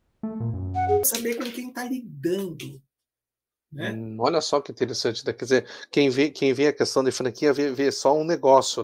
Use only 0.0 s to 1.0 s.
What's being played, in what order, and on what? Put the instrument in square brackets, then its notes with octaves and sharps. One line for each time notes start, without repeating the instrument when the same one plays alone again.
[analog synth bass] A3
A#2
F#2
[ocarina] F#5
G#4